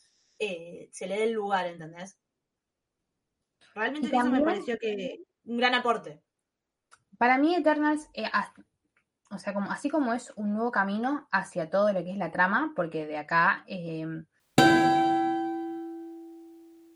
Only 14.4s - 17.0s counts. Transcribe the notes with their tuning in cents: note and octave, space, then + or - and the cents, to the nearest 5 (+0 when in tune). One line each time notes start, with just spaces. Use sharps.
E4 +15 G5 -20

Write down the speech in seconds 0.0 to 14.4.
eh, se le dé el lugar, ¿entendés? Realmente eso me pareció que un gran aporte. Para mí, Eternals, eh, as- o sea, como, así como es un nuevo camino hacia todo lo que es la trama, porque de acá eh,